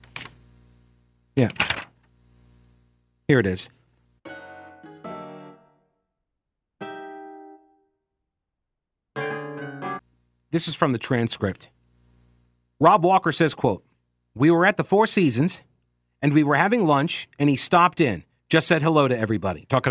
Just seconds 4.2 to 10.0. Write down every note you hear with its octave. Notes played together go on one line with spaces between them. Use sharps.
F#1 D#4 C#5 F#5
D#3 G#4
D3 F#3 A#3 G4 A4 E5
D#4 G4 E5
D3 C#4 F5 G5
G#4
C#3 F#5
F#3 G3 D4 G#4